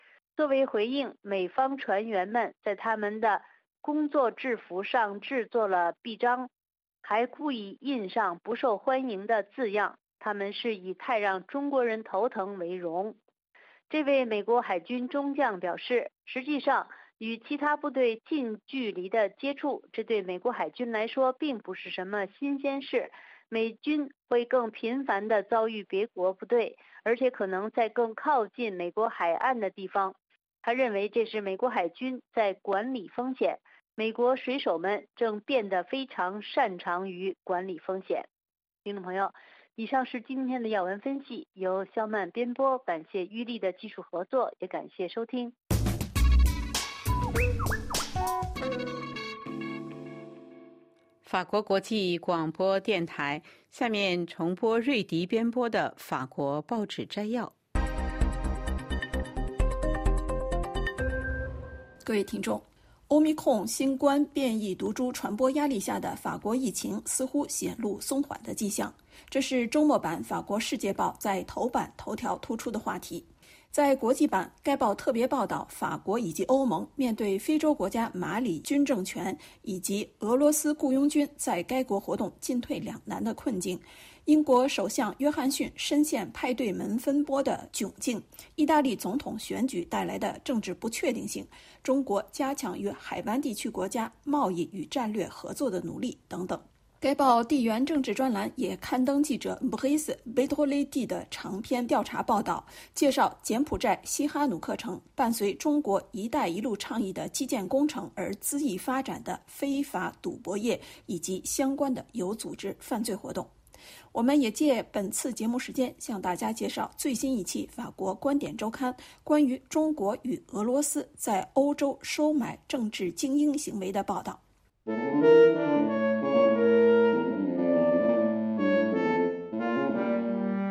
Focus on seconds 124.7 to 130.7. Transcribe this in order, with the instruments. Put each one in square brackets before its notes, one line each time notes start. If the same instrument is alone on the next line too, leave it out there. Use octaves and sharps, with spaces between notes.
[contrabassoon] A2 [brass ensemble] A4
[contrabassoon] A#2
C#3
D3
[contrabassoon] E3 [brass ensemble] A#4
[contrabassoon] E3
E3
[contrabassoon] E3 [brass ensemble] D4
[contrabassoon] D3
A2
[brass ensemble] C#5
[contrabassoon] C#3 [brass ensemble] C#5
[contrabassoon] A#2
A2
[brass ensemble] A#4
[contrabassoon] E2
F2
A2
G2
F2
[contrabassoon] F2 [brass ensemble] D5
[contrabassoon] E2
F2
A2
A#2
A2
[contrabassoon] G2 [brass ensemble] C#5
[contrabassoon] G2
A2
[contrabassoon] F2 [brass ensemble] A4
[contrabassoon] E2
F2
A2
[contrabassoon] A#2 [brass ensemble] F4
[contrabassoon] C#3
A2
[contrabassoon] A#2 [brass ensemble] G3
[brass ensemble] G3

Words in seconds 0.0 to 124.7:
作为回应，美方船员们在他们的工作制服上制作了臂章。还故意印上不受欢迎的字样，他们是以太让中国人头疼为荣。这位美国海军中将表示，实际上与其他部队近距离的接触，这对美国海军来说并不是什么新鲜事。美军会更频繁地遭遇别国部队，而且可能在更靠近美国海岸的地方。他认为这是美国海军在管理风险。美国水手们正变得非常擅长于管理风险。听众朋友，以上是今天的要闻分析，由肖曼编播，感谢玉丽的技术合作，也感谢收听。法国国际广播电台，下面重播瑞迪编播的法国报纸摘要。各位听众。欧米控新冠变异毒株传播压力下的法国疫情似乎显露松缓的迹象，这是周末版《法国世界报》在头版头条突出的话题。在国际版，该报特别报道法国以及欧盟面对非洲国家马里军政权以及俄罗斯雇佣军在该国活动进退两难的困境。英国首相约翰逊深陷派对门风波的窘境，意大利总统选举带来的政治不确定性，中国加强与海湾地区国家贸易与战略合作的努力等等。该报地缘政治专栏也刊登记者布黑斯·贝托雷蒂的长篇调查报道，介绍柬埔寨西哈努克城伴随中国“一带一路”倡议的基建工程而恣意发展的非法赌博业以及相关的有组织犯罪活动。我们也借本次节目时间向大家介绍最新一期法国《观点周刊》关于中国与俄罗斯在欧洲收买政治精英行为的报道。